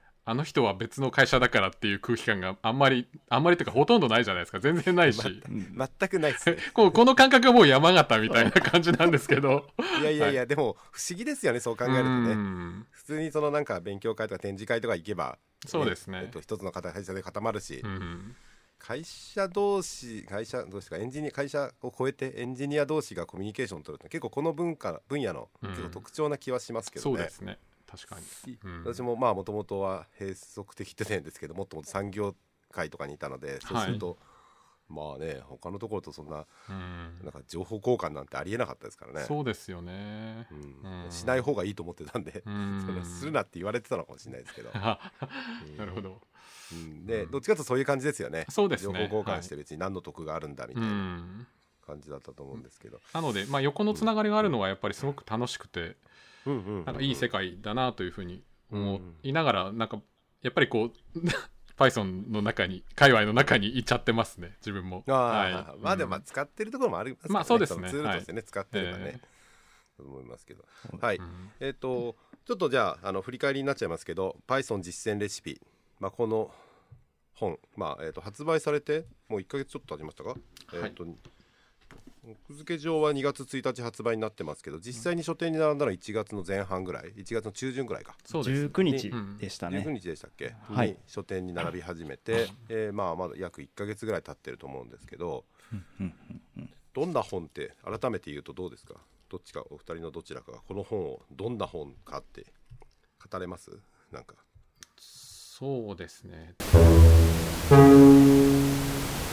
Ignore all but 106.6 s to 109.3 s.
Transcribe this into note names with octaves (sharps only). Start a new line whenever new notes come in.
E2
C#3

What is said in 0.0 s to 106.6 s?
あの人は別の会社だからっていう空気感があんまり、あんまりというかほとんどないじゃないですか。全然ないし。全くないですね。こ うこの感覚はもう山形みたいな感じなんですけど。いやいやいや、でも不思議ですよねそう考えるとうねん。普通にそのなんか勉強会とか展示会とか行けばそうですね。えっと、一つの会社で固まるし、うん会社同士会社同士かエンジニア会社を超えてエンジニア同士がコミュニケーションを取るって結構この文化分野のうん。結構特徴な気はしますけどね、そうですね。確かに。うん。私もまあもともとは閉塞的って言んですけどもっともっと産業界とかにいたのでそうすると、まあね他のところとそんなうん。なんか情報交換なんてありえなかったですからね、そうですよね。うん。うん。しない方がいいと思ってたんで、するなって言われてたのかもしれないですけど、 なるほど。うん。でどっちかというとそういう感じですよね。そうですね。情報交換して別に何の得があるんだみたう。いなん。感じだったと思うんですけど、なので、まあ、横のつながりがあるのはやっぱりすごく楽しくて、なんかいい世界だなというふうに思いながら、なんか、やっぱりこう、Python の中に、界隈の中にいっちゃってますね、自分も。ああ、はい。まあでも使ってるところもありますからね、まあそうですね。のツールとしてね、使ってればね、えと思いますけど。はい、ん。えっ、と ちょっとじゃああの振り返りになっちゃいますけど Python 実践レシピ、まあ、この 本、まあえー、と発売されてもう1か月ちょっと経ちましたか、えっ、と 奥付け上は2月1日発売になってますけど実際に書店に並んだのは1月の前半ぐらい1月の中旬ぐらいか。そうです。19日 でした19ね。日でしたっけ、はい。に書店に並び始めて、えーまあまだ約1か月ぐらい経ってると思うんですけど どんな本って改めて言うとどうですか？どっちかお二人のどちらかが。この本をどんな本かって語れます？なんか。そうですね。